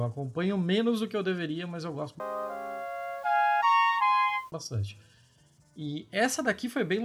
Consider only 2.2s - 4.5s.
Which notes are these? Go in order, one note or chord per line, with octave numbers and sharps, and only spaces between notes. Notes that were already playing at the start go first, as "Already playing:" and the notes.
Already playing: G#3 C#4 G4 C5 D#5
C#5 F5
F5 G#5
A#5 C#6
G#5 C6